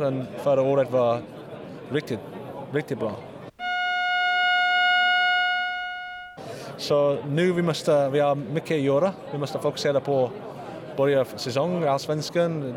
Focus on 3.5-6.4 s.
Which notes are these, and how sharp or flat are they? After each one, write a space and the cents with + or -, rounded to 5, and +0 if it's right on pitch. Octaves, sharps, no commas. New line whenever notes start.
F#5 -40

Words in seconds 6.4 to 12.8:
Så nu vi måste, vi har mycket att göra. Vi måste fokusera på börja säsong, allsvenskan.